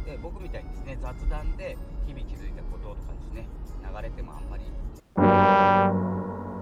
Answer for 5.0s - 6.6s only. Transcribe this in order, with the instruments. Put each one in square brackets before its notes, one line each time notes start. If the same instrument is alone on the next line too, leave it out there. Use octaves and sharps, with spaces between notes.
[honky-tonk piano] G1 F#2 F#3 A#3 [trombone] G3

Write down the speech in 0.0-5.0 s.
で僕みたいにですね雑談で日々気づいたこととかですね流れてもあんまり